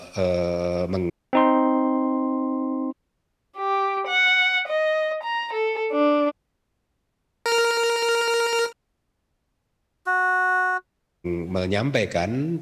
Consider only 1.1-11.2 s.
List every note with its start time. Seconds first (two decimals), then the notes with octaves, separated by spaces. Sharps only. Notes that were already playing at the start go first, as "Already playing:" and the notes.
1.33 C4 D#4 C6
3.58 G4
4.08 F#5
4.68 D#5
5.23 A#5
5.53 A4
5.92 D4
7.46 A#4 F6
10.07 F#4